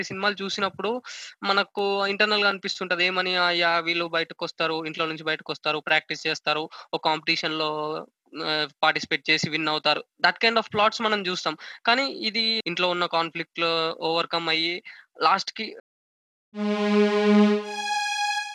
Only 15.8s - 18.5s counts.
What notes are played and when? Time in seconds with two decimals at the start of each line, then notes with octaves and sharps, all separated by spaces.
16.52 G#3
17.61 G#5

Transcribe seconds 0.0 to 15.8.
సినిమాలు చూసినప్పుడు మనకు ఇంటర్నల్గా అనిపిస్తుంటది. ఏమని అయ్యా వీళ్ళు బయటకు వస్తారు ఇంట్లో నుంచి బయటకు వస్తారు ప్రాక్టీస్ చేస్తారు ఒక కాంపిటీషన్లో పార్టిసిపేట్ చేసి విన్ అవుతారు. దట్ కైండ్ ఆఫ్ ప్లాట్స్ మనం చూస్తాం. కానీ ఇది ఇంట్లో ఉన్న కాన్ఫ్లిక్ట్లో ఓవర్కమ్ అయ్యి లాస్ట్కి